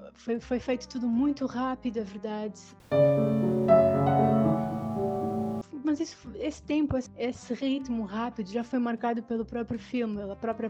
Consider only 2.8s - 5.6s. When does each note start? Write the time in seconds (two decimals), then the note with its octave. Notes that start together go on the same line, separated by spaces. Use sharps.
2.92 C#3 D5
3.17 A3
3.43 F#3
3.68 F#2 E5
3.94 C#3
4.06 F#5
4.19 A3
4.44 E3
4.70 A2
4.96 G3
5.21 A2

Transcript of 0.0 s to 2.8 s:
Foi, foi feito tudo muito rápido, é verdade.